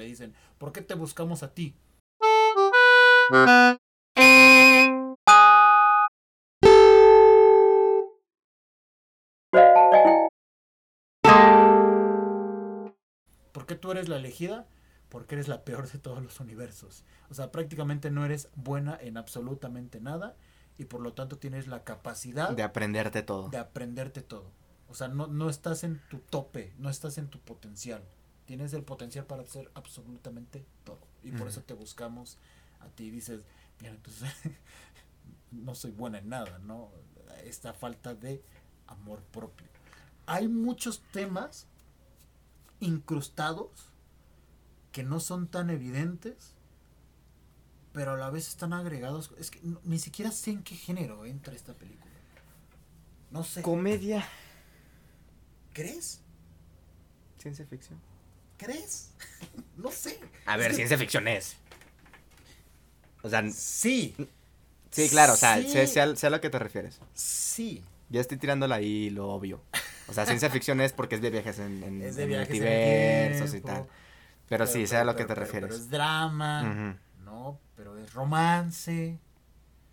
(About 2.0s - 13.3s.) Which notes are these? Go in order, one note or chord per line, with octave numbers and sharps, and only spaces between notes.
A4
G4
B4
C3
B3
C4 D#7
G#5 D#6 F#6 D#7
G4 A4
F#4 C5 D5 D#5 F5
A5
D5 D#5 G#5
E4 G5
G#3 A#3 G4 A4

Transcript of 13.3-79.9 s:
¿por qué tú eres la elegida? porque eres la peor de todos los universos o sea prácticamente no eres buena en absolutamente nada y por lo tanto tienes la capacidad de aprenderte todo. De aprenderte todo. O sea, no, no estás en tu tope, no estás en tu potencial. Tienes el potencial para hacer absolutamente todo. Y por eso te buscamos a ti. Dices, bien, entonces no soy buena en nada, ¿no? Esta falta de amor propio. Hay muchos temas incrustados que no son tan evidentes pero a la vez están agregados. Es que ni siquiera sé en qué género entra esta película. No sé. Comedia. ¿Crees? Ciencia ficción. ¿Crees? no sé. A ver, ciencia ficción es. O sea. Sí. Sí, claro, o sea, sé, a lo que te refieres. Sí. Ya estoy tirándola ahí lo obvio. O sea, ciencia ficción es porque es de viajes en, en, es de viajes multiversos y tal. Pero, sí, sé a lo que te refieres. Pero es drama. ¿no? Pero es romance.